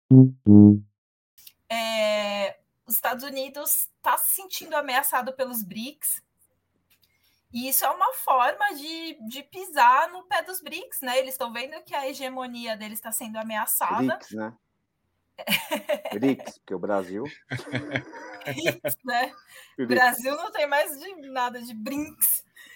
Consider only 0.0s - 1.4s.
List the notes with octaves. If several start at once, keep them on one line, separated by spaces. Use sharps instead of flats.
C3
G#2